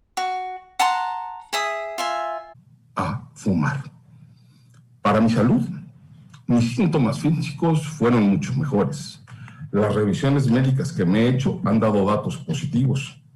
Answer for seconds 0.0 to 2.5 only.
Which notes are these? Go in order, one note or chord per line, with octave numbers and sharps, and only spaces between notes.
F#4
F#5 A5 A#5 C6
G#4 E5 D#6
F4 E5 G#5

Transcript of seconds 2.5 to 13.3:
a fumar. Para mi salud, mis síntomas físicos fueron mucho mejores. Las revisiones médicas que me he hecho han dado datos positivos.